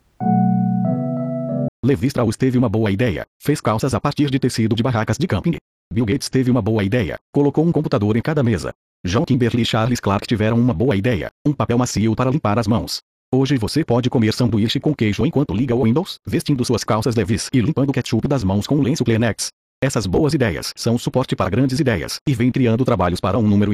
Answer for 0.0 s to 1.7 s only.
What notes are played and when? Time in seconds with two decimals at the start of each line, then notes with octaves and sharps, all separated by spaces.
0.20 B2 F#3 A3 F#5
0.84 C#3 E3 B3 E5
1.17 E5
1.49 C#3 G#3 B3 D5